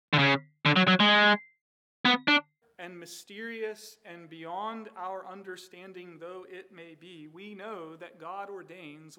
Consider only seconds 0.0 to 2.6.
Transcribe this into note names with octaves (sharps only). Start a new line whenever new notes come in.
D3
C#3
D3
F#3
F#3
G#3
B3
D4